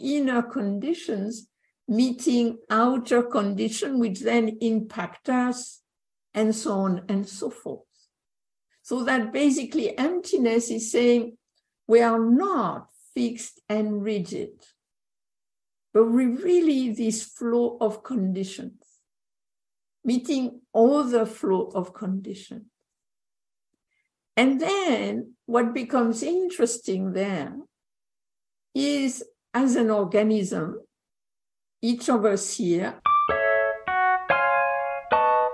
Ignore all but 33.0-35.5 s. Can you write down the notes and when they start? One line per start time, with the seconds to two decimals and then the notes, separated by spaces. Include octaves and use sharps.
33.06 D6
33.29 A4 C#5 E5
33.88 F#4
34.30 C#5 F5 G#5 C6 F6
35.12 B4 D#5 A5 C#6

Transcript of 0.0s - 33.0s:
inner conditions meeting outer condition, which then impact us, and so on and so forth. So that basically emptiness is saying we are not fixed and rigid, but we really this flow of conditions, meeting all the flow of conditions. And then what becomes interesting there is as an organism, each of us here